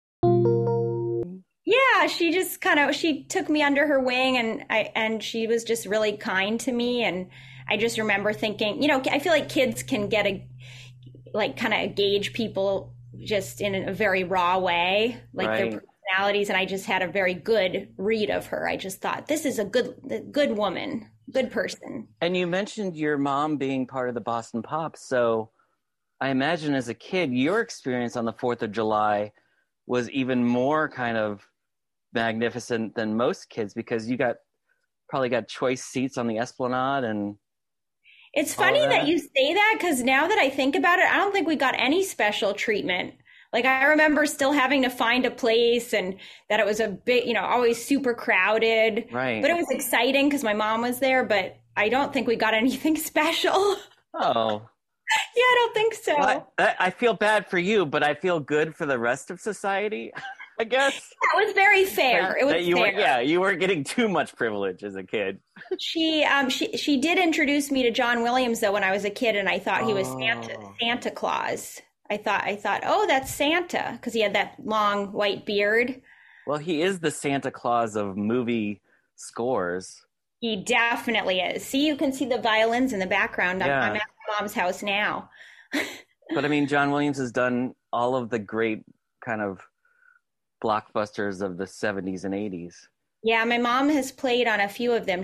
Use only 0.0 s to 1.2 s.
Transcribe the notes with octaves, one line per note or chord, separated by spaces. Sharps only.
B2 G3 F4
A#4
A#4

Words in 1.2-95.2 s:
yeah, she just kind of she took me under her wing and I and she was just really kind to me and I just remember thinking, you know, I feel like kids can get a like kind of gauge people just in a very raw way, like right. their personalities and I just had a very good read of her. I just thought this is a good good woman, good person. And you mentioned your mom being part of the Boston Pops, so I imagine as a kid, your experience on the 4th of July was even more kind of magnificent than most kids because you got probably got choice seats on the Esplanade and it's funny that. that. you say that because now that I think about it, I don't think we got any special treatment. Like I remember still having to find a place and that it was a bit, you know, always super crowded. Right. But it was exciting because my mom was there, but I don't think we got anything special. Oh, yeah, I don't think so. Well, I, I, feel bad for you, but I feel good for the rest of society. I guess that was very fair. it was you fair. Were, yeah, you weren't getting too much privilege as a kid. She um she she did introduce me to John Williams though when I was a kid, and I thought he was oh. Santa Santa Claus. I thought I thought, oh, that's Santa because he had that long white beard. Well, he is the Santa Claus of movie scores. He definitely is. See, you can see the violins in the background. Yeah. I'm, I'm at mom's house now. but I mean, John Williams has done all of the great kind of blockbusters of the 70s and 80s. Yeah, my mom has played on a few of them.